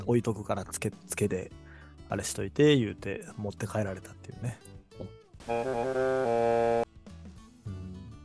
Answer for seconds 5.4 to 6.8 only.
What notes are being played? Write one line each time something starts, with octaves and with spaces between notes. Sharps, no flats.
A#2
C3
A#2
C3
C3
A#2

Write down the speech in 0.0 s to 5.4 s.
置いとくからつけつけであれしといて言うて持って帰られたっていうね、